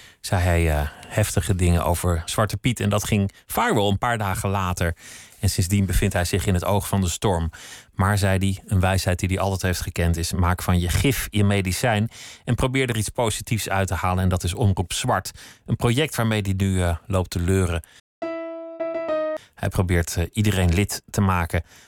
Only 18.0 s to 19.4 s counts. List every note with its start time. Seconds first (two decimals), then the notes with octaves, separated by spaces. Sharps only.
18.22 E4 E5
18.80 E4 E5
18.94 E4 E5
19.08 D#4 D#5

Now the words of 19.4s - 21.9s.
Hij probeert uh, iedereen lid te maken